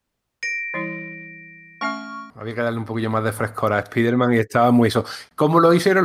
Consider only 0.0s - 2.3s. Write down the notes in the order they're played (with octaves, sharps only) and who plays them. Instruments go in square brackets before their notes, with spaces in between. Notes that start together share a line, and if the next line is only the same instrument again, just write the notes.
[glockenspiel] A#6 D7
[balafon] E3 G3 E4
[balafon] A3 C#4 E5 [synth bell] C#6 F6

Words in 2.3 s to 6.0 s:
Había que darle un poquillo más de frescor a Spider-Man y estaba muy eso. ¿Cómo lo hicieron?